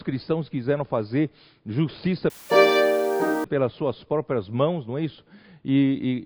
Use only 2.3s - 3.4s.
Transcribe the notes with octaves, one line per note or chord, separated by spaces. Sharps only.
A#3 D#4 G4 D5
A#3 D#4 G4